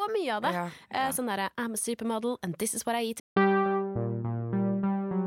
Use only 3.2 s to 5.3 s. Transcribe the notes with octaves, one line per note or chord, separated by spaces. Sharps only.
G3 G4
G3
A#2
A#2
G3
G3
F#3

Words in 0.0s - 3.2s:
mye av det! Ja, Eh, ja. sånn derre I'm a supermodel, and this is what I eat